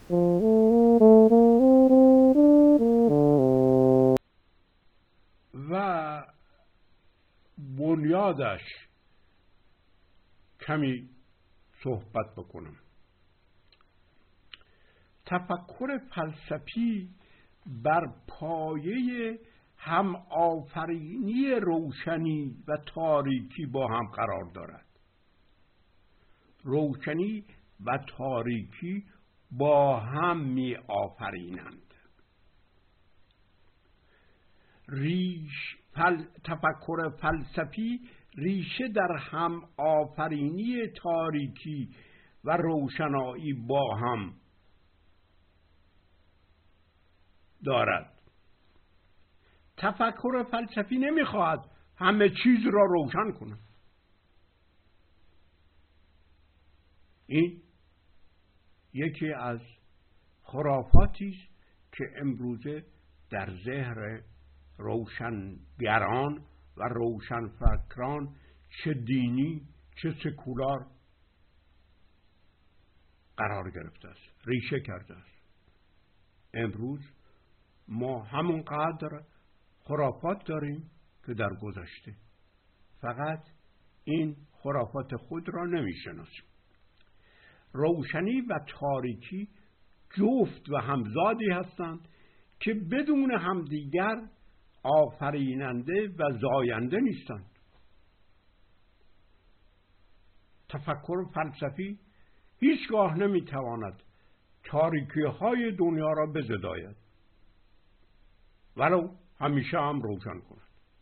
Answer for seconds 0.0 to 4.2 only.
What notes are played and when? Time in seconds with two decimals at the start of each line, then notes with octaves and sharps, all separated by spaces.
0.11 F3
0.41 A3
0.71 A#3
1.00 A3
1.30 A#3
1.60 C4
1.90 C4
2.35 D4
2.79 A#3
3.09 D3
3.39 C3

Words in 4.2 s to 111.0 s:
و بنیادش کمی صحبت بکنم. تفکر فلسفی بر پایه هم آفرینی روشنی و تاریکی با هم قرار دارد. روشنی و تاریکی با هم می آفرینند ریش فل... تفکر فلسفی ریشه در هم آفرینی تاریکی و روشنایی با هم دارد. تفکر فلسفی نمی‌خواهد همه چیز را روشن کند. این یکی از خرافاتی است که امروزه در ذهن روشنگران و روشنفکران چه دینی چه سکولار قرار گرفته است ریشه کرده است. امروز ما همون قدر خرافات داریم که در گذشته. فقط این خرافات خود را نمی‌شناسیم. روشنی و تاریکی جفت و همزادی هستند که بدون همدیگر آفریننده و زاینده نیستند. تفکر فلسفی هیچگاه نمی‌تواند تاریکی های دنیا را بزداید. ولو همیشه هم روشن کند.